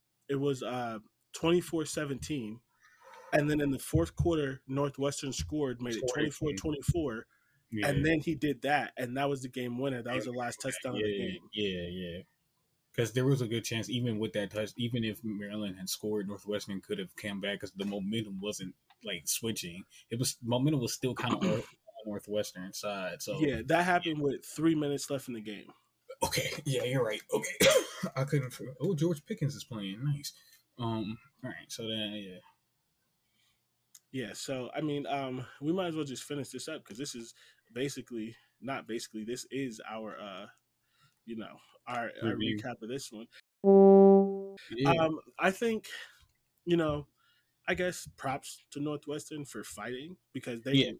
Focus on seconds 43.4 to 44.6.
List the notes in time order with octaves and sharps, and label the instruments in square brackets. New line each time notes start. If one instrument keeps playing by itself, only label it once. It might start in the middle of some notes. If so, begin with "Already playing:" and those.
[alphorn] G3